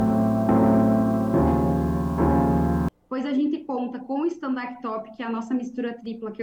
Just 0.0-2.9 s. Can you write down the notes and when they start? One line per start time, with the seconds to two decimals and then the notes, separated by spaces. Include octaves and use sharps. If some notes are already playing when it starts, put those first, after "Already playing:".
Already playing: A1 A2 F#3 A3 C4
0.49 A1 A2 F#3 A3 C4
1.34 D#2 C#3 F3
2.18 D#2 C#3 F3